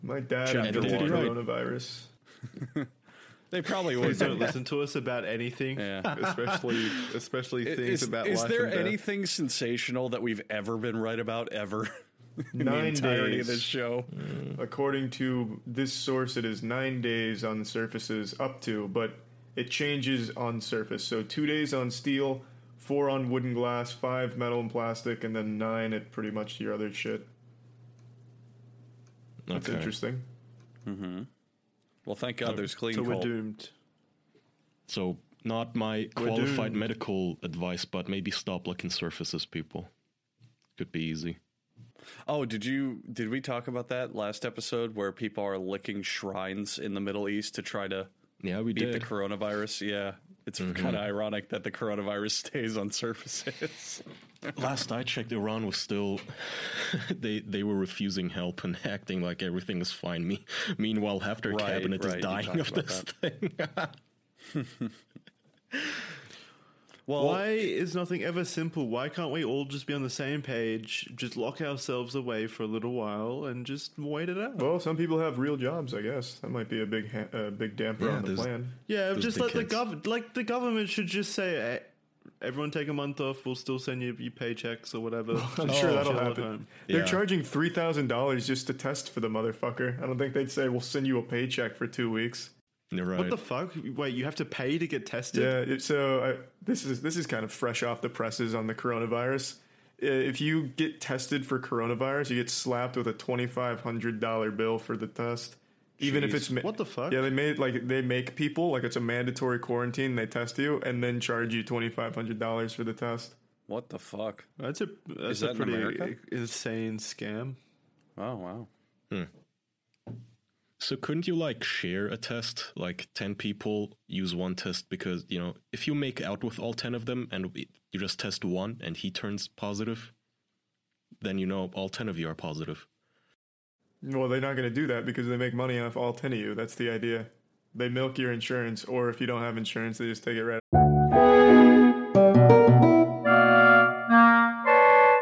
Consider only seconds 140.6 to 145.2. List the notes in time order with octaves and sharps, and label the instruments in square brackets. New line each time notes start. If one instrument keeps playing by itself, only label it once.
[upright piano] D2 F#5
[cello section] B3 G#4 [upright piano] B4 E5 G5
[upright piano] D#4 F#4
[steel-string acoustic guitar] G3
B2
A#4
B2
E4
[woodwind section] B2 A#3 B3 D5 F5 F6
A#3
B4 C#5 D5 A5 C6 C#6